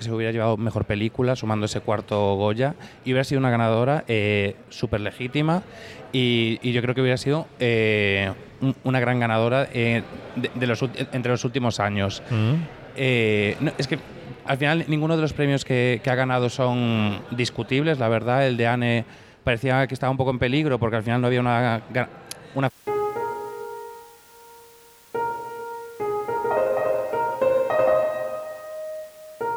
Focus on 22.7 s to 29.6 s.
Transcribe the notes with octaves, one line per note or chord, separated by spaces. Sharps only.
G#4
A#4
A#4
G#4
A#4
G#4
A#4
D#5
C5
D#5
C5
A#4
C5
D#5
C5
D#5
A#4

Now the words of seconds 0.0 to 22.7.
se hubiera llevado mejor película, sumando ese cuarto Goya, y hubiera sido una ganadora eh, súper legítima y, y yo creo que hubiera sido eh, un- una gran ganadora eh, de, de los, entre los últimos años. No, es que al final ninguno de los premios que, que ha ganado son discutibles, la verdad. El de Anne parecía que estaba un poco en peligro porque al final no había una, una